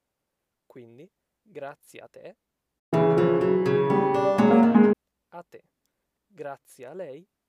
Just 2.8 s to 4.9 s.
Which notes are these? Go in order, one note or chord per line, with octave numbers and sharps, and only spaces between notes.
C#3 E3
E3 F3
E3 F#3
C#3
G3 B3
D4
F#3 G#3
A#3
D#3 A#3
G#3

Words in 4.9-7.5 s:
a te. Grazie a lei,